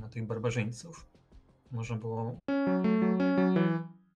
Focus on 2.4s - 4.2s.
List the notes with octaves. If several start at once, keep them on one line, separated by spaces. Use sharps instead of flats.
C#4
F#3
A3
F#3
C#4
F#3
E3